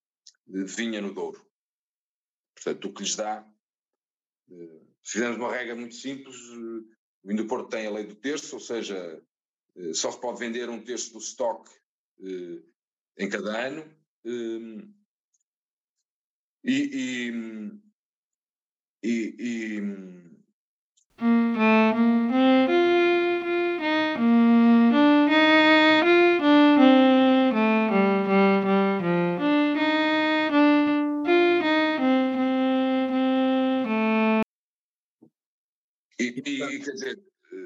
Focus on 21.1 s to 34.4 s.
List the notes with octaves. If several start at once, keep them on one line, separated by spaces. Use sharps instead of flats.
A#3
A3
A#3
C4
F4
F4
D#4
A#3
D4
D#4
F4
D4
C4
A3
G3
G3
G3
F3
D4
D#4
D4
F4
D#4
C4
C4
C4
A3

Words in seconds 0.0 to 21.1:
de vinha no Douro. Portanto, o que lhes dá, eh, se fizermos uma regra muito simples, eh, o vinho do Porto tem a lei do terço, ou seja, eh, só se pode vender um terço do estoque em cada ano, um, e, e, e,